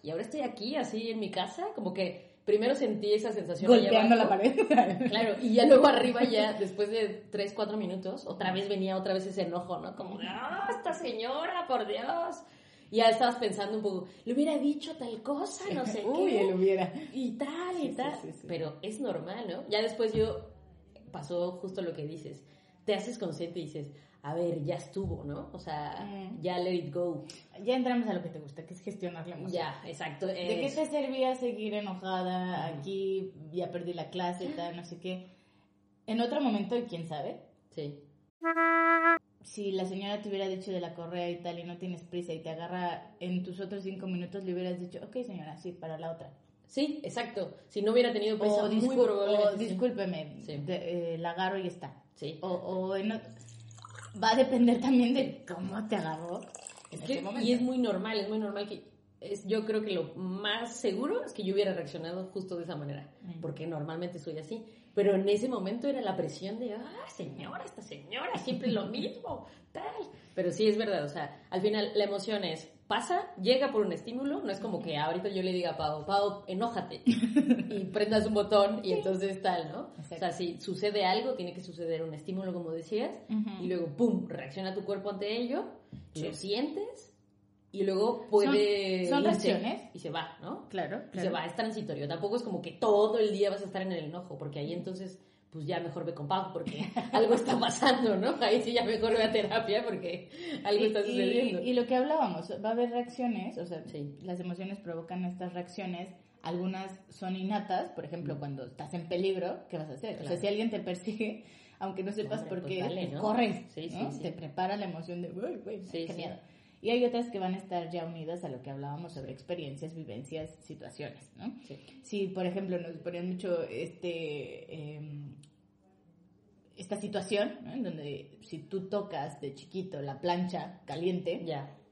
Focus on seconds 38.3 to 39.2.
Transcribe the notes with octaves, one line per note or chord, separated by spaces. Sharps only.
E4
E4